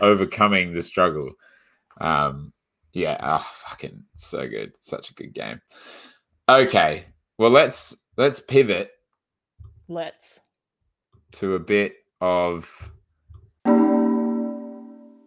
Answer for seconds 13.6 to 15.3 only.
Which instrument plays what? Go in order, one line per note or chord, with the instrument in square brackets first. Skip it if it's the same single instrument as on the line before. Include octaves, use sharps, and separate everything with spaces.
[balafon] A#3 C#4 D#4 G4 D5 B5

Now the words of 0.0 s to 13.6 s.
overcoming the struggle. Um, yeah, oh, fucking so good, such a good game. Okay, well let's let's pivot let's. to a bit of